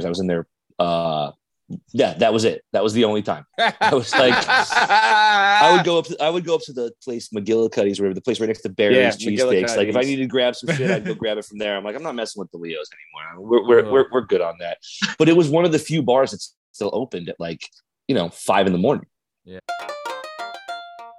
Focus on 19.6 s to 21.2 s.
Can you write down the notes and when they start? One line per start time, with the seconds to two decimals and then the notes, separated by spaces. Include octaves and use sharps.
19.69 F5
19.79 D#3 G#3
19.89 D5
20.05 A#4
20.08 D3 C5
20.24 D#5
20.39 G3 A#3 F5
20.54 G5
20.68 D#3 F5
20.99 A#3